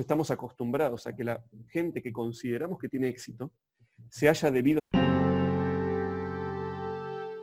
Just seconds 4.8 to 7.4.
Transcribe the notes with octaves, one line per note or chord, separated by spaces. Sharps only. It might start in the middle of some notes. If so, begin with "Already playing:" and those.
F#1 C#3 F#3 A#3 C4 G4 A4 F7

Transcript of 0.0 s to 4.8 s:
estamos acostumbrados a que la gente que consideramos que tiene éxito se haya debido